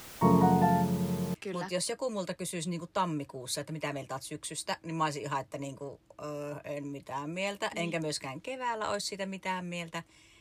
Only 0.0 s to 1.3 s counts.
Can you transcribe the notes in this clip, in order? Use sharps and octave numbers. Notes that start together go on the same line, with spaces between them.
F#2 C#3 F3 A3 A#5 C#6
F#5 A#5
F5 A5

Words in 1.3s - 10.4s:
Mutta jos joku multa kysyisi niin kuin tammikuussa, että mitä mieltä oot syksystä, niin mä olisin ihan, että niin kuin, öö, en mitään mieltä. Niin. Enkä myöskään keväällä olisi siitä mitään mieltä.